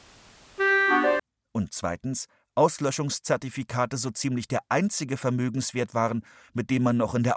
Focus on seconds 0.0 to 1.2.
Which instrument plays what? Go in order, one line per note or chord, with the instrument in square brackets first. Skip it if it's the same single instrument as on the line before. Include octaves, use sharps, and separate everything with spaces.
[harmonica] G4
[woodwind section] B3 D4 F#4
C5 D5